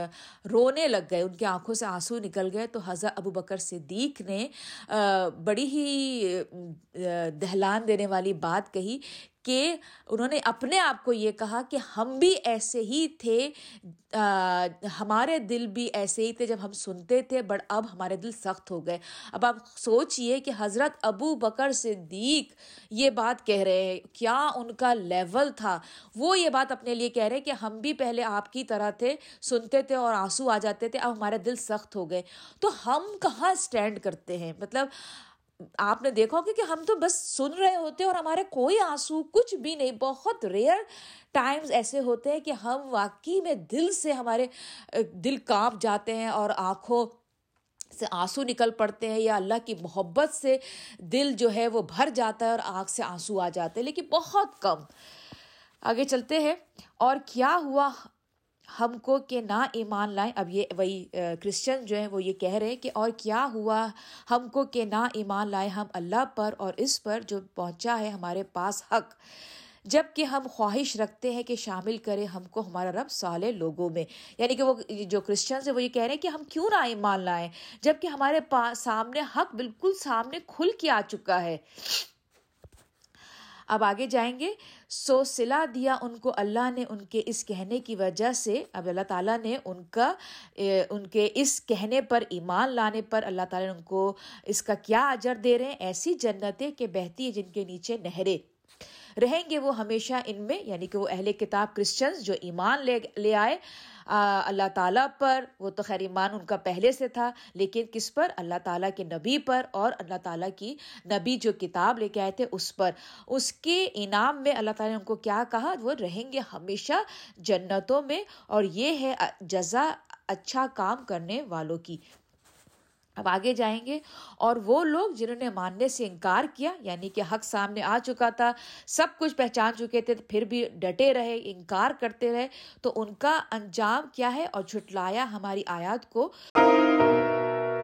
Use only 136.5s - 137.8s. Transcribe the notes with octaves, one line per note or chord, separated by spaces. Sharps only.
C4 D#4 E4 A#4 F5 D#6
B2 A#4 E5